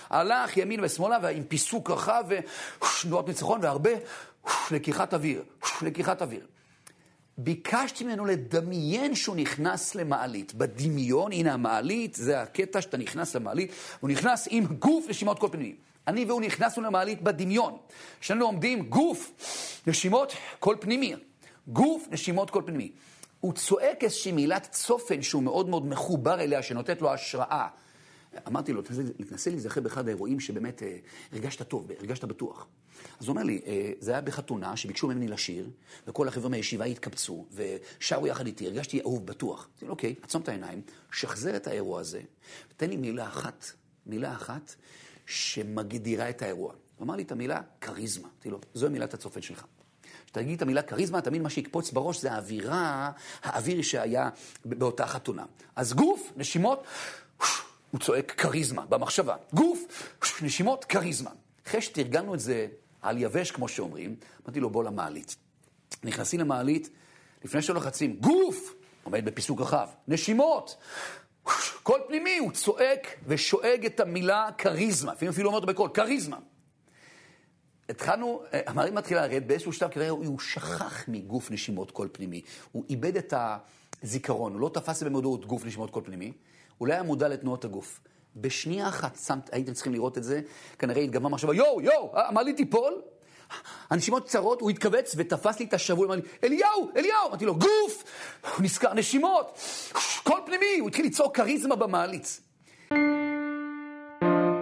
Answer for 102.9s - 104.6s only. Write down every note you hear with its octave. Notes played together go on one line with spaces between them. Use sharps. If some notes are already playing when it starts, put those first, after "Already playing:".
D4 C7
F3 D4 F4 D#5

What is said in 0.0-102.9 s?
הלך ימין ושמאלה ועם פיסוק רחב ותנועות ניצחון והרבה לקיחת אוויר, לקיחת אוויר. ביקשתי ממנו לדמיין שהוא נכנס למעלית. בדמיון, הנה המעלית, זה הקטע שאתה נכנס למעלית, הוא נכנס עם גוף נשימות כל פנימי. אני והוא נכנסנו למעלית בדמיון. שנינו עומדים, גוף, נשימות כל פנימי. גוף, נשימות כל פנימי. הוא צועק איזושהי מילת צופן שהוא מאוד מאוד מחובר אליה, שנותנת לו השראה. אמרתי לו, תנסה להיזכר באחד האירועים שבאמת אה, הרגשת טוב, הרגשת בטוח. אז הוא אומר לי, אה, זה היה בחתונה שביקשו ממני לשיר, וכל החבר'ה מהישיבה התקבצו, ושרו יחד איתי, הרגשתי אהוב, בטוח. אמרתי לו, אוקיי, עצום את העיניים, שחזר את האירוע הזה, ותן לי מילה אחת, מילה אחת שמגדירה את האירוע. הוא אמר לי את המילה כריזמה. אמרתי לו, זוהי מילת הצופן שלך. כשתגיד את המילה כריזמה, תמיד מה שיקפוץ בראש זה האווירה, האוויר שהיה באותה חתונה. אז גוף, נשימות, הוא צועק כריזמה במחשבה. גוף, נשימות, כריזמה. אחרי שתרגלנו את זה על יבש, כמו שאומרים, אמרתי לו, בוא למעלית. נכנסים למעלית, לפני שלוחצים, גוף, עומד בפיסוק רחב, נשימות, קול פנימי, הוא צועק ושואג את המילה כריזמה, לפעמים אפילו אומר אותו בקול, כריזמה. התחלנו, המערכת מתחילה לרדת, באיזשהו שלב כנראה הוא שכח מגוף נשימות קול פנימי. הוא איבד את הזיכרון, הוא לא תפס במודעות גוף נשימות קול פנימי, הוא לא היה מודע לתנועות הגוף. בשנייה אחת, שמת, הייתם צריכים לראות את זה, כנראה התגנבה מחשבה, יואו, יואו, המעלית תיפול, הנשימות קצרות, הוא התכווץ ותפס לי את השבוע, אמר לי, אליהו, אליהו! אמרתי לו, גוף! הוא נזכר, נשימות! קול פנימי! הוא התחיל ליצור כריזמה במעליץ.